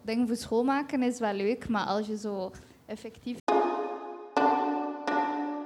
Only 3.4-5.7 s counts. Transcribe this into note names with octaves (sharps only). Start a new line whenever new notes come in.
F4 G#4
D4 F#4
D4 F#4